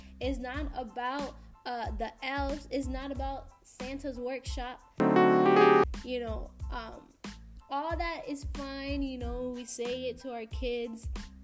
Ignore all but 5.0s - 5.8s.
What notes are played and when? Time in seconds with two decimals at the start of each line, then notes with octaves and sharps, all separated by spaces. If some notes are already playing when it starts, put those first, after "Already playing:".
Already playing: D3 F#3 A3 C4 D#4
5.16 F#4
5.46 G4
5.56 G#4
5.61 G4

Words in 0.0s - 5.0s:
it's not about uh, the elves, it's not about Santa's workshop.